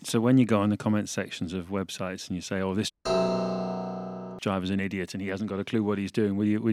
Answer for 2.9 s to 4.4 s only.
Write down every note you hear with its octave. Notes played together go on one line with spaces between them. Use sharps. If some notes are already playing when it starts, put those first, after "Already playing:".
B1 F#2 G4 C5 E5